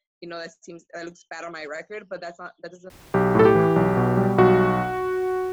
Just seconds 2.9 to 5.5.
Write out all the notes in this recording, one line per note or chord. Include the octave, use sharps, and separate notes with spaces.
B1 G4
A2 A4
G4
E3
B1
B2
G3
B1 F#4